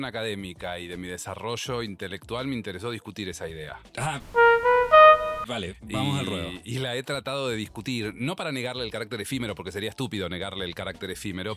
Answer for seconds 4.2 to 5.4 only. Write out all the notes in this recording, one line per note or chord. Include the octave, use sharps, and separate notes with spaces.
A#4
B4
D#5